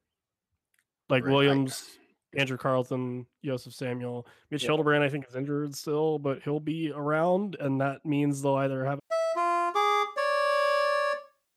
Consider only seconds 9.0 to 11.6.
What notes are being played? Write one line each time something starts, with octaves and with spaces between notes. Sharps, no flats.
E5
F4
G#4 D6
C#5 D5